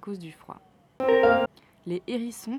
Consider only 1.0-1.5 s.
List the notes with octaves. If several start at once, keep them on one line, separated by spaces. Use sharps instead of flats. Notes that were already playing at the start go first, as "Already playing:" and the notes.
Already playing: C4
A#4
A#3 F5